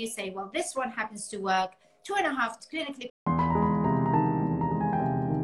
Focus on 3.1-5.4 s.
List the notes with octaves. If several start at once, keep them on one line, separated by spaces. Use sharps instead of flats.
E2 C6
B5
G#3 A#5
B5
C3 A#5
A#5
D#3 A5
E2
A#5
G#3
G#5
G5
C3 G#5
D#3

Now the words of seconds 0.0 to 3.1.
you say, well, this one happens to work two and a half clinically